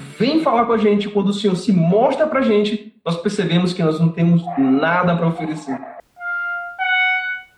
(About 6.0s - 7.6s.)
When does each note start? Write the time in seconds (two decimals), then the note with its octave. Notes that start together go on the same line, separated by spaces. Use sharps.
6.19 F5
6.80 F#5